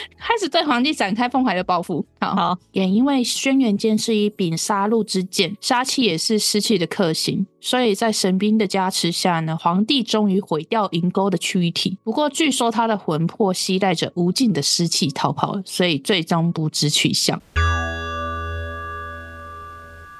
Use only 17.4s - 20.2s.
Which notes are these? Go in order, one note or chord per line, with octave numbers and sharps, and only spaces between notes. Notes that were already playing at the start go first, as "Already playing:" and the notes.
E2 D6 F#6 G#6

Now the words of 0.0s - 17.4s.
开始对皇帝展开疯狂的报复。好，好，也因为轩辕剑是一柄杀戮之剑，杀气也是湿气的克星，所以在神兵的加持下呢，皇帝终于毁掉银钩的躯体。不过据说他的魂魄携带着无尽的湿气逃跑了，所以最终不知去向。